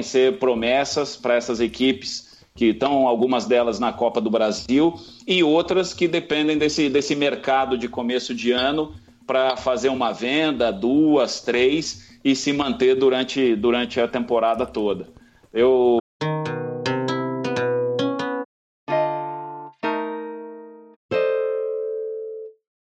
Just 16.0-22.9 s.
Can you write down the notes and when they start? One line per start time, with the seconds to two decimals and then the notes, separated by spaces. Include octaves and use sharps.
16.21 D#3
16.45 B2
16.86 C3
17.08 E4
17.44 B3
17.56 B2
17.99 C#4
18.19 B3
18.88 D3 F4 D#5
19.83 A3 D#4 A#4
21.11 A4 C5 D5 D#5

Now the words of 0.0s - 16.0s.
ser promessas para essas equipes que estão algumas delas na Copa do Brasil e outras que dependem desse, desse mercado de começo de ano para fazer uma venda, duas, três e se manter durante, durante a temporada toda. Eu